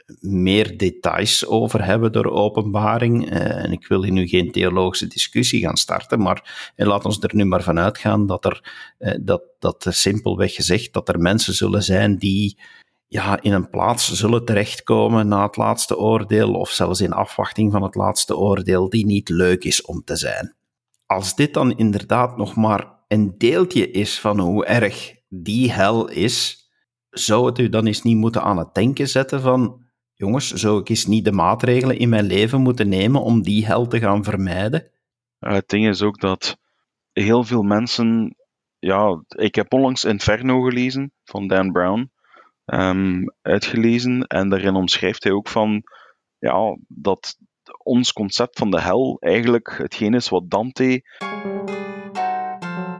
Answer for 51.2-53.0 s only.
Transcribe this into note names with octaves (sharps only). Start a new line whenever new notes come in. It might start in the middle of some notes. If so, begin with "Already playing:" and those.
G3 C#5 F5 G#5 C#6
G#3
G3
G#3
G3 G#4 B4 D5
D#4 F#4 A4 C5
F3 A4 C5 F5
F#3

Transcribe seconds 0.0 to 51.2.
meer details over hebben door openbaring. Uh, en ik wil hier nu geen theologische discussie gaan starten, maar uh, laat ons er nu maar van uitgaan dat er, dat, dat simpelweg gezegd, dat er mensen zullen zijn die ja, in een plaats zullen terechtkomen na het laatste oordeel, of zelfs in afwachting van het laatste oordeel, die niet leuk is om te zijn. Als dit dan inderdaad nog maar een deeltje is van hoe erg die hel is, zou het u dan eens niet moeten aan het denken zetten van, jongens, zou ik eens niet de maatregelen in mijn leven moeten nemen om die hel te gaan vermijden? het ding is ook dat heel veel mensen, ja, ik heb onlangs Inferno gelezen van Dan Brown, um, uitgelezen, en daarin omschrijft hij ook van, ja, dat ons concept van de hel eigenlijk hetgeen is wat Dante